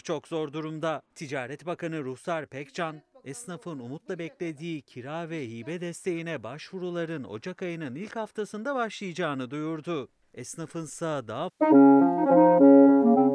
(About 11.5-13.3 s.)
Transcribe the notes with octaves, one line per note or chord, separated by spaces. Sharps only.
D#4
C#3 C#4
F3
D#4
C#4
F3 D#4
C#3 C#4
C#3
A#3
C#3 C4